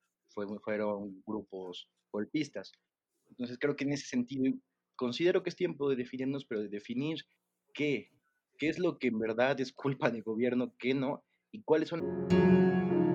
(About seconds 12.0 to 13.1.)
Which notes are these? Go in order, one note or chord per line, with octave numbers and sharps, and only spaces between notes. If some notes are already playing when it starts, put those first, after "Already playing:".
Already playing: F#2 C#3 F3 G#3 C#4
F#2 C#3 F3 F#3 G#3 C#4
C#3 F3 G#3 D#4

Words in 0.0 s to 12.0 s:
fue, fueron grupos golpistas. Entonces creo que en ese sentido considero que es tiempo de definirnos, pero de definir qué, qué es lo que en verdad es culpa del gobierno, qué no, y cuáles son